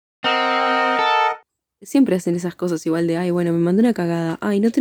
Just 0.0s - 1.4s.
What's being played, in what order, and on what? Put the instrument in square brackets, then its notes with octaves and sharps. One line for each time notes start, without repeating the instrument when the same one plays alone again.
[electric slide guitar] C4 [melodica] A#4 D#5 F#5
[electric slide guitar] A4